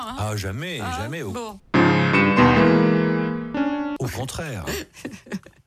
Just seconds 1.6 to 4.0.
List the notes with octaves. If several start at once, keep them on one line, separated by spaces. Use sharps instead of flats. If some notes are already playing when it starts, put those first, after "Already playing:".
G#2 C#3 F3
G2 C#7 E7
D#2 B2 B3 C6 E7
E3 G#3 A#3
C#4 D4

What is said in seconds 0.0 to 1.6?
Hein. Ah, jamais, Ah, jamais. Au, bon.